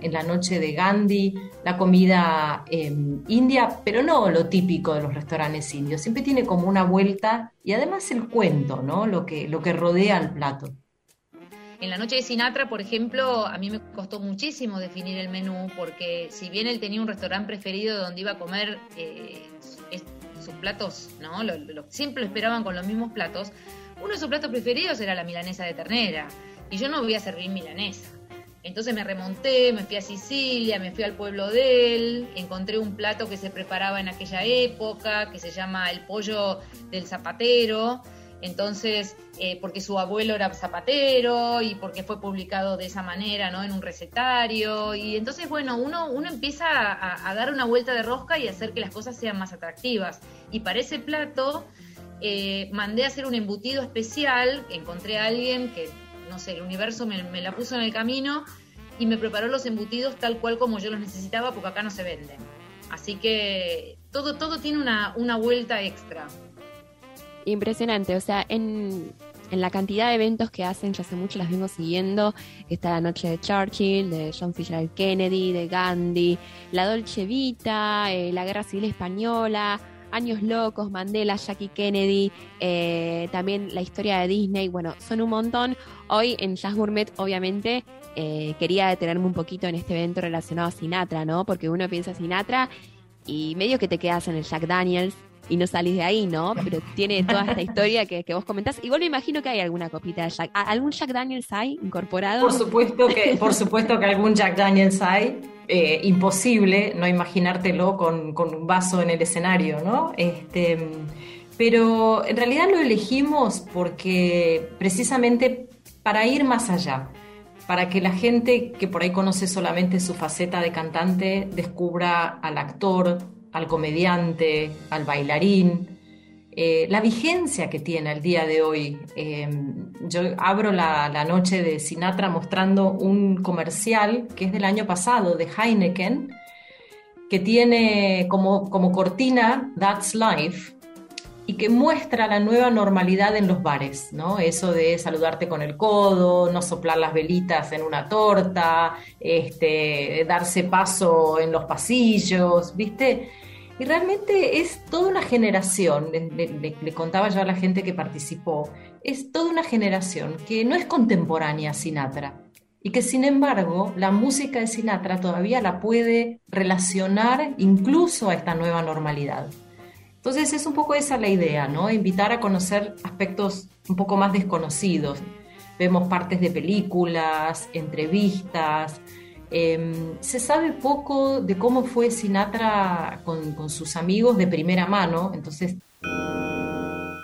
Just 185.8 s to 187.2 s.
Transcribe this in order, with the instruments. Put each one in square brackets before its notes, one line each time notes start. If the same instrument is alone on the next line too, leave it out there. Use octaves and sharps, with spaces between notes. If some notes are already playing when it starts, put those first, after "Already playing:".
[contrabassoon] D1 [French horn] F2 [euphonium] D#3 [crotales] E6 F#6 D#7